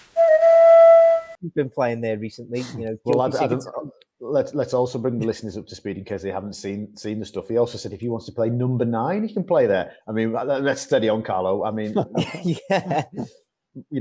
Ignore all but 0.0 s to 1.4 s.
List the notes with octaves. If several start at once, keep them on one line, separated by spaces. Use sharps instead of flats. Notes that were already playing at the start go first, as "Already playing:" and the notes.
E5
D#5
E5